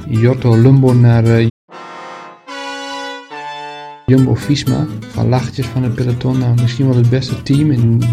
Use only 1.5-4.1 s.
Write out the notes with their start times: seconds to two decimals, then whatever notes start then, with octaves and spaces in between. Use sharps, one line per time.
1.70 B2 D#3 F3 F#3 G#3 C4
2.48 C#4 B4
3.31 D3 A5